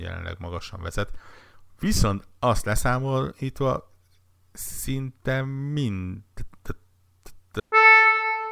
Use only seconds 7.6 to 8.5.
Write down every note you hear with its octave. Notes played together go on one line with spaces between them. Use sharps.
A4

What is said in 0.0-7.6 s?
jelenleg magasan vezet. Viszont azt leszámolítva szinte mind